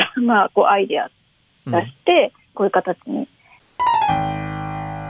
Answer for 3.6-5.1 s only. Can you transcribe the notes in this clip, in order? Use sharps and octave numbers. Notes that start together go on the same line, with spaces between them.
B5
A#5
A5
G#5
G#1 G5